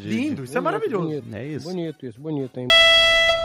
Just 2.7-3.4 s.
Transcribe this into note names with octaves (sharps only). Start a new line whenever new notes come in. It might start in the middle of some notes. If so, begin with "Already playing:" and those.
Already playing: E5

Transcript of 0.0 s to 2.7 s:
De, Lindo, isso é Bonito, maravilhoso. Bonito, É isso. Bonito isso, bonito, hein?